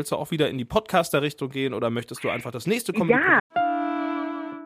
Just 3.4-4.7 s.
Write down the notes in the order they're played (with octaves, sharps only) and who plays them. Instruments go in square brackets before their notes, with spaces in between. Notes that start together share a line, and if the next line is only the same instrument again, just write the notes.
[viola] D4 E4 [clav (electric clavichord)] F5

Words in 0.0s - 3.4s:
Willst du auch wieder in die Podcaster-Richtung gehen oder möchtest du einfach das nächste Comedy-Programm